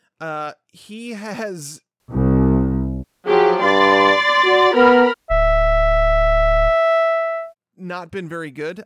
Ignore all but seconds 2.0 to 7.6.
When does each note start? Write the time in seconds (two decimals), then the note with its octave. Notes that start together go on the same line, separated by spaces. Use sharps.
2.12 C2
3.28 F3 F#3 G4 G#4
3.63 G2 D5 C6 A6
4.45 F#4
4.75 B3 A#4 B5 F6
5.30 D1 E5